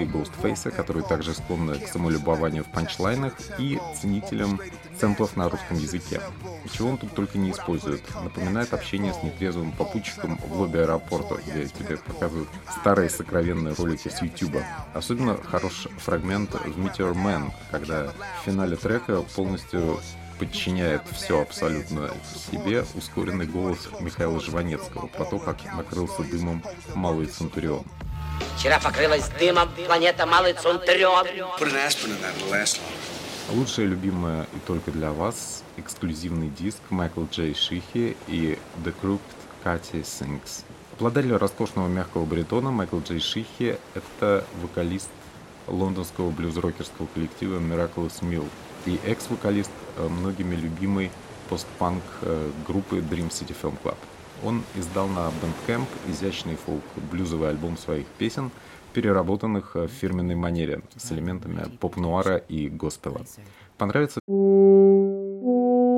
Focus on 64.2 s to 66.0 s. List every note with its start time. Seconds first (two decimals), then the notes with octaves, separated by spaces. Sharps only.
64.30 G3
65.44 B3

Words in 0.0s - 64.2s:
и Ghostface, которые также склонны к самолюбованию в панчлайнах и ценителям сэмплов на русском языке. Чего он тут только не использует. Напоминает общение с нетрезвым попутчиком в лобби аэропорта, где тебе показывают старые сокровенные ролики с YouTube. Особенно хорош фрагмент в Meteor Man, когда в финале трека полностью подчиняет все абсолютно себе ускоренный голос Михаила Жванецкого про то, как накрылся дымом Малый Центурион. Вчера покрылась дымом планета Малый Центурион. Лучшая любимая и только для вас эксклюзивный диск Майкл Джей Шихи и The Crooked Кати Sings. Обладатель роскошного мягкого баритона Майкл Джей Шихи— это вокалист лондонского блюз-рокерского коллектива Miraculous Mill и экс-вокалист многими любимой постпанк э, группы Dream City Film Club. Он издал на Bandcamp изящный фолк-блюзовый альбом своих песен, переработанных э, в фирменной манере с элементами поп-нуара и госпела. Понравится